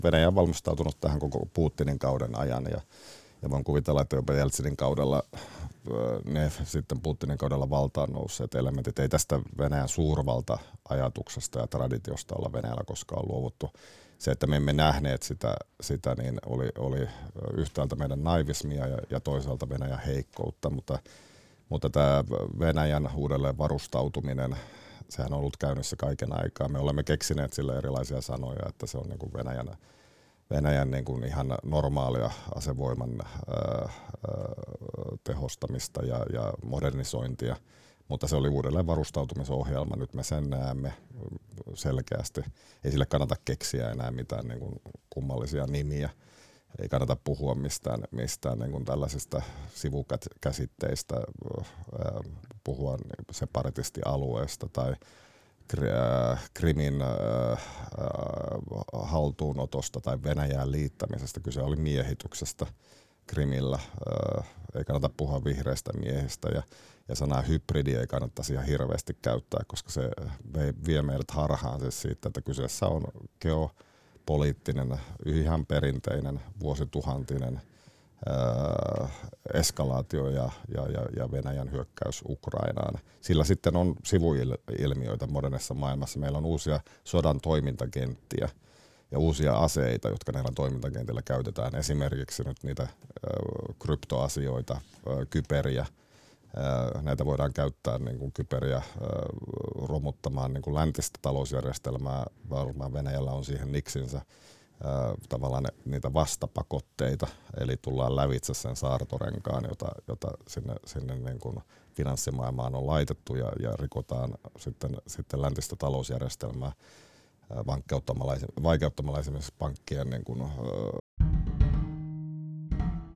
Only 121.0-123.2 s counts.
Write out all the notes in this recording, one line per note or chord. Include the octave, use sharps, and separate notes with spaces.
D#3
D#3
D3
D3
D#3
D#3
E3